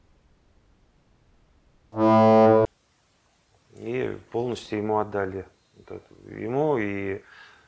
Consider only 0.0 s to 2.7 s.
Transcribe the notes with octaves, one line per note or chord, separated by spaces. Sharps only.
A2